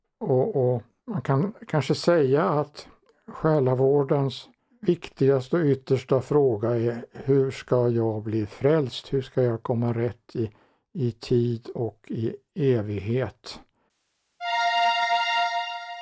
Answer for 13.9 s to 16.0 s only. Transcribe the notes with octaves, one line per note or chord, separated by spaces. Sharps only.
F5 A#5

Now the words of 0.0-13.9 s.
och, och man kan kanske säga att själavårdens viktigaste och yttersta fråga är hur ska jag bli frälst? Hur ska jag komma rätt i, i tid och i evighet?